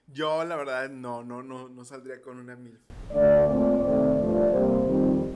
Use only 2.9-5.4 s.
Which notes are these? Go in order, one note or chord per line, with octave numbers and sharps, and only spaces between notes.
D2 D3 A3 D5
A#2 A3 C4 D5
C3 D#3 A3 C4 D5
G2 F3 A3 D5
C3 G3 A#3 C5
F2 D#3 G3 C4